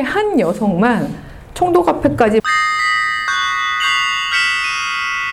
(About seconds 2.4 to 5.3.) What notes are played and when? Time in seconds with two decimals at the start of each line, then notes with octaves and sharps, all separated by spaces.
2.45 D#6 G6 A6 A#6 C7
2.79 D#6 B6
3.28 C#6 F#6 G6
3.80 C#6 G6 B6 C7 F7 F#7
4.31 F6 G6 B6 C#7 E7 G7
4.64 D#7